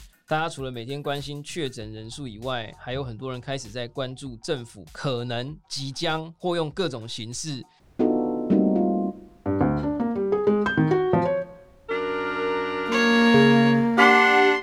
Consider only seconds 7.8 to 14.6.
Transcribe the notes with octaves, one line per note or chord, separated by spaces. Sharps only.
B3 D4 D#4 F4 F#4 A4
G3 A3 A#3 C4 D#4 F#4
F4
G2
D2
D4
A#3
G3
G#4
G#3
G6
D#3
F#4
F3
C#5
F#2 D4 A#4
A#3 C#5
C#3
D4 G4 F#5 C6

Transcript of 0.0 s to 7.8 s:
大家除了每天关心确诊人数以外，还有很多人开始在关注政府可能即将或用各种形式